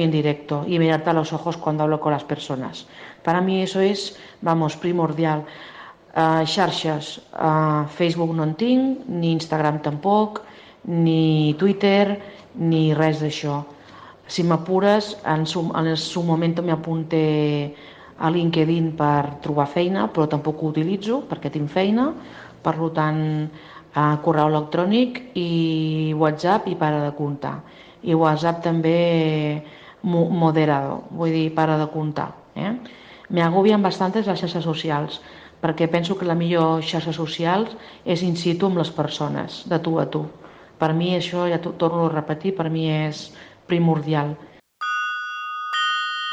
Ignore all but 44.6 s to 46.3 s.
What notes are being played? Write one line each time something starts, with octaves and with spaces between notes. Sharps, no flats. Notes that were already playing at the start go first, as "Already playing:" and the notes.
D#6 F#6
D#6 F#6 A#6 G7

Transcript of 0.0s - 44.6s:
en directo y mirarte a los ojos cuando hablo con las personas. Para mí eso es, vamos, primordial. Uh, xarxes, uh, Facebook no en tinc, ni Instagram tampoc, ni Twitter, ni res d'això. Si m'apures, en, en el seu moment m'apunte a LinkedIn per trobar feina, però tampoc ho utilitzo perquè tinc feina, per tant, uh, correu electrònic i WhatsApp i para de comptar. I WhatsApp també moderado, vull dir, para de comptar. Eh? Me agobien bastantes les xarxes socials, perquè penso que la millor xarxa social és in situ amb les persones, de tu a tu. Per mi això, ja torno a repetir, per mi és primordial.